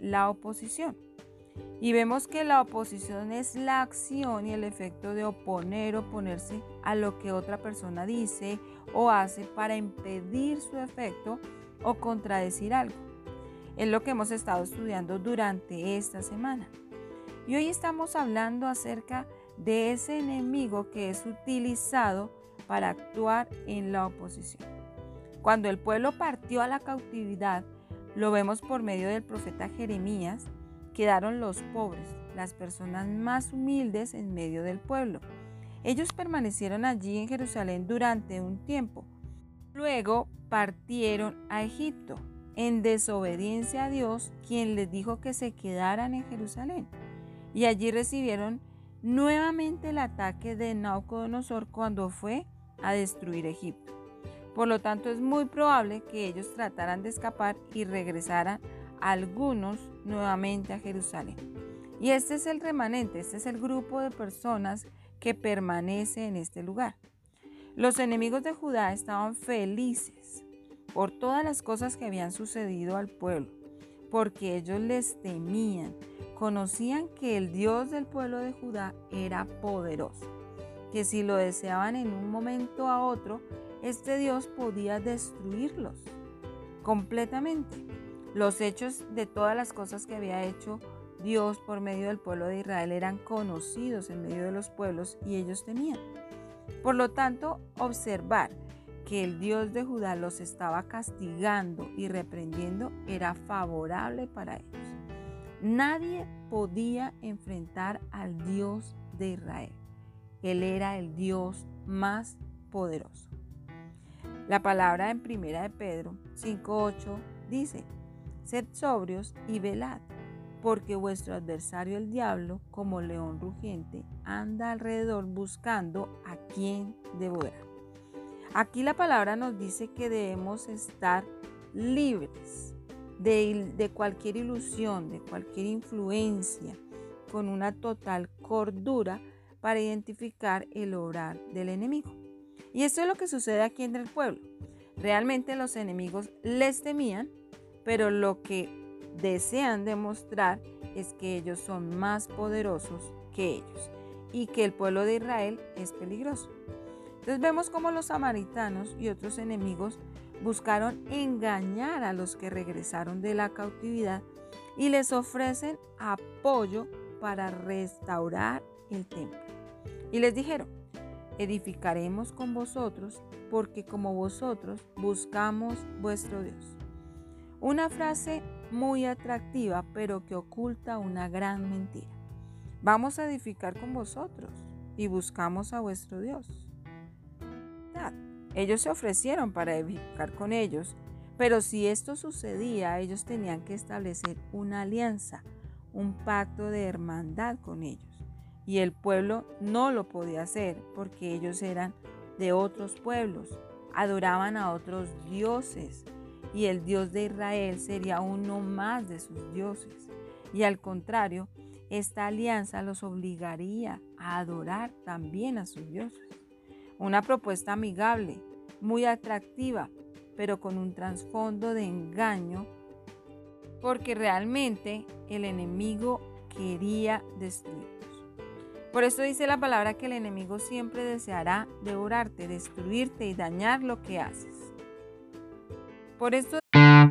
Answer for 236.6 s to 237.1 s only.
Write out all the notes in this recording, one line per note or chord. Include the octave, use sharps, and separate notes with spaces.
D3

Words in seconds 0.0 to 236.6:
la oposición y vemos que la oposición es la acción y el efecto de oponer, oponerse a lo que otra persona dice o hace para impedir su efecto o contradecir algo. Es lo que hemos estado estudiando durante esta semana. Y hoy estamos hablando acerca de ese enemigo que es utilizado para actuar en la oposición. Cuando el pueblo partió a la cautividad, lo vemos por medio del profeta Jeremías, quedaron los pobres, las personas más humildes en medio del pueblo. Ellos permanecieron allí en Jerusalén durante un tiempo. Luego partieron a Egipto, en desobediencia a Dios, quien les dijo que se quedaran en Jerusalén. Y allí recibieron nuevamente el ataque de Naucodonosor cuando fue a destruir Egipto. Por lo tanto, es muy probable que ellos trataran de escapar y regresaran algunos nuevamente a Jerusalén. Y este es el remanente, este es el grupo de personas que permanece en este lugar. Los enemigos de Judá estaban felices por todas las cosas que habían sucedido al pueblo, porque ellos les temían, conocían que el Dios del pueblo de Judá era poderoso, que si lo deseaban en un momento a otro, este Dios podía destruirlos completamente. Los hechos de todas las cosas que había hecho Dios por medio del pueblo de Israel eran conocidos en medio de los pueblos y ellos temían. Por lo tanto, observar que el Dios de Judá los estaba castigando y reprendiendo era favorable para ellos. Nadie podía enfrentar al Dios de Israel. Él era el Dios más poderoso. La palabra en primera de Pedro 5.8 dice, Sed sobrios y velad, porque vuestro adversario el diablo, como león rugiente, anda alrededor buscando a quien devorar. Aquí la palabra nos dice que debemos estar libres de, cualquier ilusión, de cualquier influencia, con una total cordura para identificar el obrar del enemigo. Y esto es lo que sucede aquí entre el pueblo. Realmente los enemigos les temían, pero lo que desean demostrar es que ellos son más poderosos que ellos y que el pueblo de Israel es peligroso. Entonces vemos cómo los samaritanos y otros enemigos buscaron engañar a los que regresaron de la cautividad y les ofrecen apoyo para restaurar el templo. Y les dijeron, edificaremos con vosotros, porque como vosotros buscamos vuestro Dios. Una frase muy atractiva, pero que oculta una gran mentira. Vamos a edificar con vosotros y buscamos a vuestro Dios. Ellos se ofrecieron para edificar con ellos, pero si esto sucedía, ellos tenían que establecer una alianza, un pacto de hermandad con ellos y el pueblo no lo podía hacer porque ellos eran de otros pueblos, adoraban a otros dioses y el Dios de Israel sería uno más de sus dioses. Y al contrario, esta alianza los obligaría a adorar también a sus dioses. Una propuesta amigable, muy atractiva, pero con un trasfondo de engaño, porque realmente el enemigo quería destruirnos. Por eso dice la palabra que el enemigo siempre deseará devorarte, destruirte y dañar lo que haces. Por esto